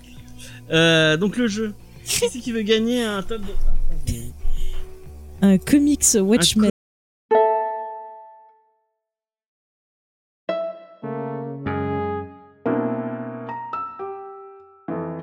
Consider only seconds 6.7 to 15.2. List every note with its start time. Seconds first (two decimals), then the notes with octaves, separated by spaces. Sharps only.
7.31 A4 E5
10.49 E5
11.03 C#3 A3 A#3
11.66 F#2 G#3 G#4
12.66 B2 A#3 C4 D4 E4
13.49 A#5
13.73 E6
13.99 G4
14.88 F2 E3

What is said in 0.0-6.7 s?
Euh, donc le jeu. Qui c'est qui veut gagner un top de... Un comics Watchmen.